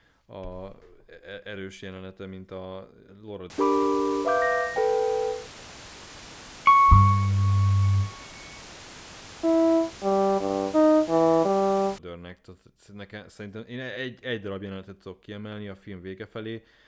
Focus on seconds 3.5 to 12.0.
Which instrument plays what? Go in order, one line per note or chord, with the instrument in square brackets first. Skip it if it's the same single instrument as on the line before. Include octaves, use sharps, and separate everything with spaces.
[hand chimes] D4 G4 A#4 B5 D6
B4 E5 F5 D6 G6
A#6
A4 B4 G5
[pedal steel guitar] C#6
[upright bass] G2
[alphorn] E4
G3
G2
D#4
E3
G3